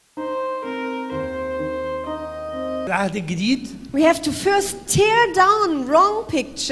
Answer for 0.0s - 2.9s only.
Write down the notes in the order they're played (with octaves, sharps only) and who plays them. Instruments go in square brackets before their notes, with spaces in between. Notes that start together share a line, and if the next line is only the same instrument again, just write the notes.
[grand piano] D#4 [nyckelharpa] C5
[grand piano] C4 [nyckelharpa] A#4
[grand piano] D#2 [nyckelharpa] C5
[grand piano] D#3
[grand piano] D#4 [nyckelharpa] D#5
[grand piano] C4